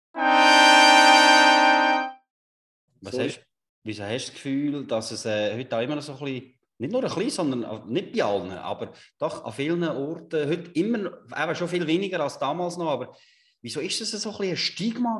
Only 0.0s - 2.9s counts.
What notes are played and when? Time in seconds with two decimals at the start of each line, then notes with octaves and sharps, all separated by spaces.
0.17 C4 D4 D#4 G5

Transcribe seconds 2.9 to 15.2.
Was so. hast, wieso hast du das Gefühl, dass es äh, heute auch immer noch so ein bisschen, nicht nur ein bisschen, sondern nicht bei allen, aber doch an vielen Orten, heute immer, eben schon viel weniger als damals noch, aber wieso ist das so ein, bisschen ein Stigma?